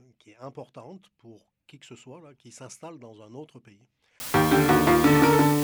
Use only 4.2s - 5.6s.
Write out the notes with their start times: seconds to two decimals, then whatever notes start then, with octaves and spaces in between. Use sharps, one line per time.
4.34 D#2 G4
4.51 D3 G4
4.69 D#2 F#4
4.87 D#2 F4
5.04 D3
5.13 A4
5.22 D3 A#4
5.33 A4
5.39 D3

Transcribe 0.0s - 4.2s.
qui est importante pour qui que ce soit là, qui s'installe dans un autre pays.